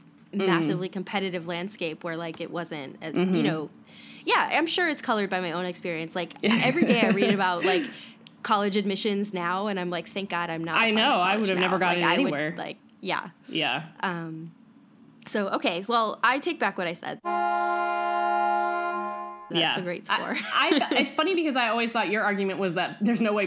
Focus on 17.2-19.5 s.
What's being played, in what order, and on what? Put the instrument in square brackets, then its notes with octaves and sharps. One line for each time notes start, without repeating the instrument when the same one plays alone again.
[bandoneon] G#3 F4